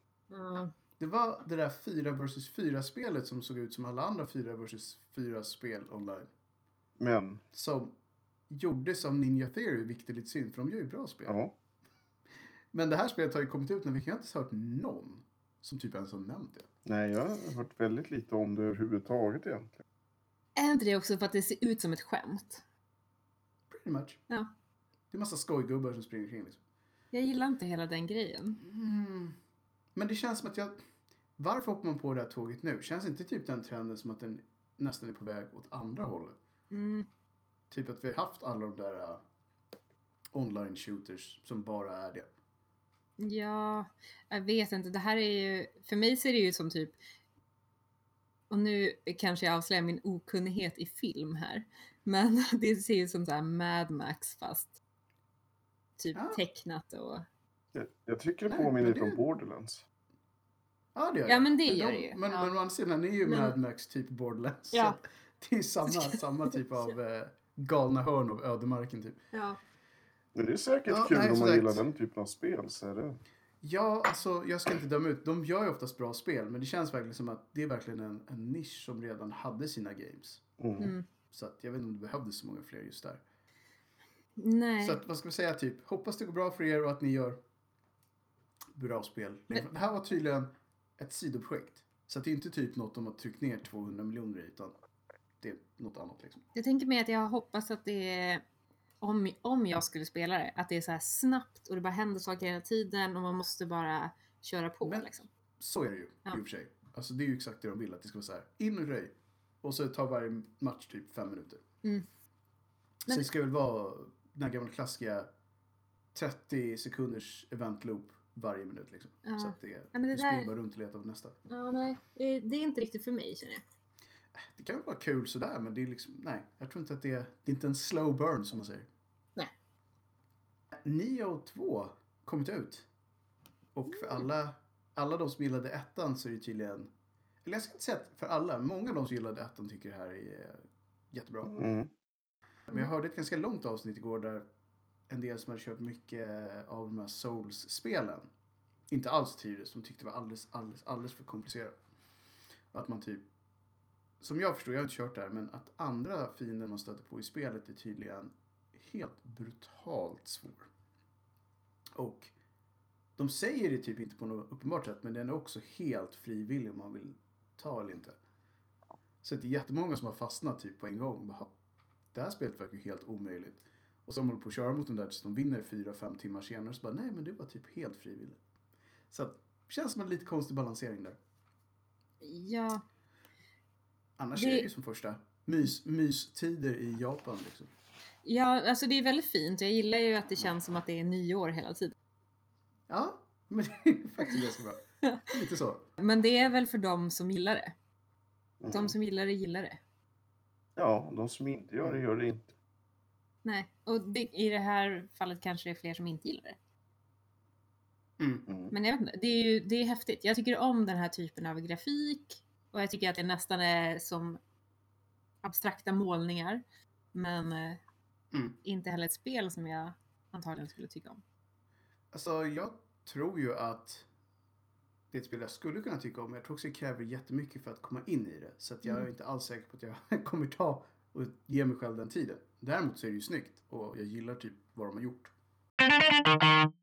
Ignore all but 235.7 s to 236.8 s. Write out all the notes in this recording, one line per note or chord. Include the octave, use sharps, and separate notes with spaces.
C4
D4
D#4
D4
D#3
D#3